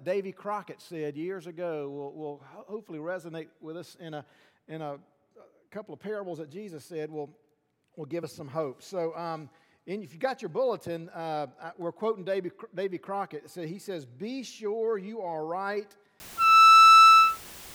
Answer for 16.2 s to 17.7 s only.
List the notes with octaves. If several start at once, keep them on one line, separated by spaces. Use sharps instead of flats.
E6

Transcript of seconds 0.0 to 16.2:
Davy Crockett said years ago will, will hopefully resonate with us in a, in a couple of parables that Jesus said will, will give us some hope. So, um, and if you got your bulletin, uh, we're quoting Davy, Davy Crockett. So he says, Be sure you are right,